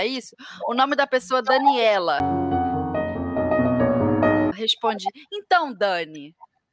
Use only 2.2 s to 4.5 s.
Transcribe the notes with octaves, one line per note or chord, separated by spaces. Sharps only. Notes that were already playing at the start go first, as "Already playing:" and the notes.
Already playing: F#2 C#3 F#5
F3
F2 F#5
D#3
F#1 D#5
F2
B1 D#5
D#5
B2
D#5
A#1 C#5
G#2
B1 D#5